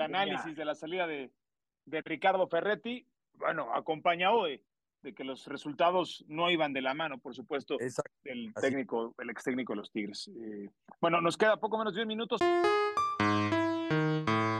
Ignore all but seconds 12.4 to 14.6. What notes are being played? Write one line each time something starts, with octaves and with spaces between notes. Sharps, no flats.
F4
G#4
D6
G#2
E4
D#3
A2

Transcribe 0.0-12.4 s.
análisis de la salida de, de Ricardo Ferretti, bueno, acompañado de, de que los resultados no iban de la mano, por supuesto, del técnico, el ex técnico de los Tigres. Eh, bueno, nos queda poco menos de 10 minutos,